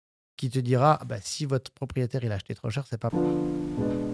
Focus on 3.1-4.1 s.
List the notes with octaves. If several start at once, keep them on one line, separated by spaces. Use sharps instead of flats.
D3 F3 B3 D4 F4
B2 G#3 B3 D4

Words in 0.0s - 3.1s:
qui te dira ah bah, si votre propriétaire il a acheté trop cher, c'est pas